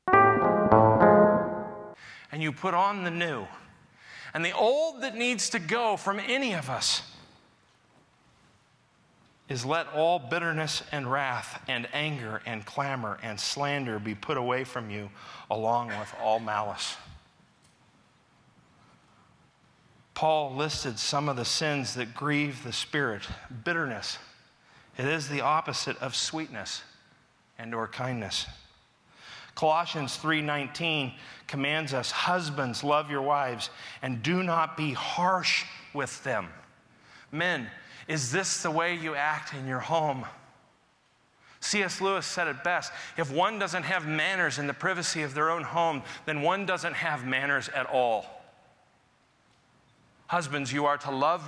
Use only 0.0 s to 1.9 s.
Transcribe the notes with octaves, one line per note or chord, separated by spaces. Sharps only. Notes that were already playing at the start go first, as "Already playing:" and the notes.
F#4
A2 G4
F3 G#3
A2
F3 G#3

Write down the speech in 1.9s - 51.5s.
and you put on the new. And the old that needs to go from any of us is let all bitterness and wrath and anger and clamor and slander be put away from you, along with all malice. Paul listed some of the sins that grieve the Spirit bitterness it is the opposite of sweetness and or kindness. Colossians 3:19 commands us, "Husbands, love your wives and do not be harsh with them." Men, is this the way you act in your home? C.S. Lewis said it best if one doesn't have manners in the privacy of their own home, then one doesn't have manners at all. Husbands, you are to love